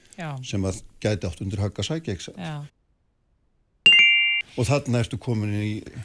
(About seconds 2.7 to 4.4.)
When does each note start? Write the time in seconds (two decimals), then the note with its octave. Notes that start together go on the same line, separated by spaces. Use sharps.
3.86 F7
3.93 C7
3.99 D7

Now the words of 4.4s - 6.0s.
og þarna ertu komin í